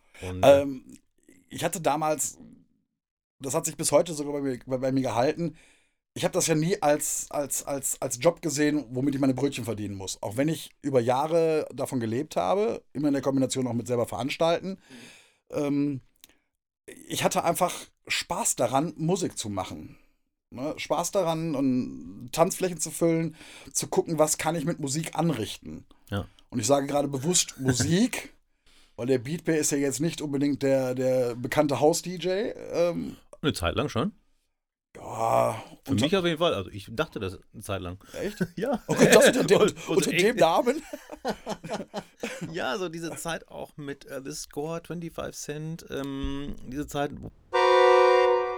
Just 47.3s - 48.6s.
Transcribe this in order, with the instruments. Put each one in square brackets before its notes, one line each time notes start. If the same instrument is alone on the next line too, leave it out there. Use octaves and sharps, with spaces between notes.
[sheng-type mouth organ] F#4 B4 C5 A#5 D6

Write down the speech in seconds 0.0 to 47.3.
Und, äh, Ähm, ich hatte damals, das hat sich bis heute sogar bei mir, bei, bei mir gehalten, ich habe das ja nie als, als, als, als Job gesehen, womit ich meine Brötchen verdienen muss. Auch wenn ich über Jahre davon gelebt habe, immer in der Kombination auch mit selber veranstalten. Ähm, ich hatte einfach Spaß daran, Musik zu machen. Ne? Spaß daran, und Tanzflächen zu füllen, zu gucken, was kann ich mit Musik anrichten. Ja. Und ich sage gerade bewusst Musik, weil der Beat Bear ist ja jetzt nicht unbedingt der, der bekannte Haus-DJ. Ähm, eine Zeit lang schon. ja, Für mich auf jeden Fall. Also ich dachte das eine Zeit lang. Echt? Ja. Okay, das unter dem, Und- unter dem Namen? Ja, so diese Zeit auch mit äh, The Score, 25 Cent, ähm, diese Zeit, wo